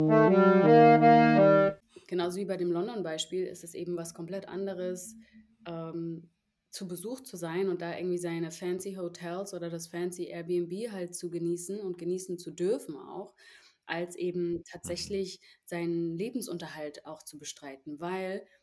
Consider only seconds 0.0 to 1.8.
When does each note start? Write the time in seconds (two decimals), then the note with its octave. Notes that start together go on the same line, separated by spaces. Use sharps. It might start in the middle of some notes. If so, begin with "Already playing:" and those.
Already playing: D#3
0.09 A3
0.27 F#3 G3
0.63 D#3 A#3
1.00 A#3
1.36 G3